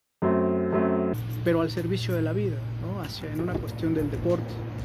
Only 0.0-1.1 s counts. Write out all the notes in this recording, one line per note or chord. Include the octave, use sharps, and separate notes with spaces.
F#2 F#3 A3 C4
F#2 F#3 A3 C4